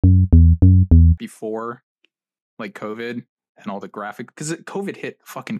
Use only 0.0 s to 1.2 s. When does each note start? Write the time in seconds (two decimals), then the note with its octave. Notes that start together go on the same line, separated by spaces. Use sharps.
0.04 F#2
0.33 E2
0.62 F#2
0.91 E2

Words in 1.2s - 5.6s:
before like COVID and all the graphic because COVID hit the fucking